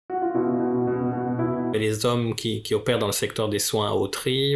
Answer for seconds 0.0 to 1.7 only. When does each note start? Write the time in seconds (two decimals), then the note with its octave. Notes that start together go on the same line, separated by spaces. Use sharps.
0.10 F#4
0.22 F4
0.34 B2 E4
0.60 B2
0.87 B2
1.12 B2 F#4
1.39 B2 E4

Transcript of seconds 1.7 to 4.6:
et les hommes qui, opèrent dans le secteur des soins à Autry,